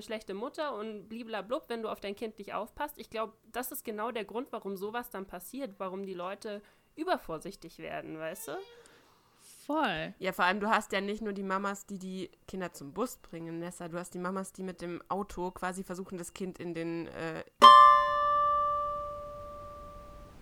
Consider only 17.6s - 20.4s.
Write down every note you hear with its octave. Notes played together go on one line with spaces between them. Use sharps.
D5 C6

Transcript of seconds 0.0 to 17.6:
schlechte Mutter und bliblablub, wenn du auf dein Kind nicht aufpasst. Ich glaube, das ist genau der Grund, warum sowas dann passiert, warum die Leute übervorsichtig werden, weißt du? Voll. Ja, vor allem, du hast ja nicht nur die Mamas, die die Kinder zum Bus bringen, Nessa. Du hast die Mamas, die mit dem Auto quasi versuchen, das Kind in den, äh,